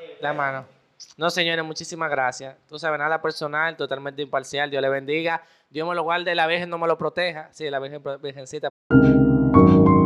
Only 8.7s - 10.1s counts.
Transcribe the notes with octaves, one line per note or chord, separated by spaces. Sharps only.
C#2 C3 D#3 F6
G#1 F#2 D#3 F#3 C#6
C6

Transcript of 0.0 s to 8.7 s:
La mano. No, señores, muchísimas gracias. Tú sabes, nada personal, totalmente imparcial. Dios le bendiga. Dios me lo guarde, la Virgen no me lo proteja. Sí, la Virgen, Virgencita,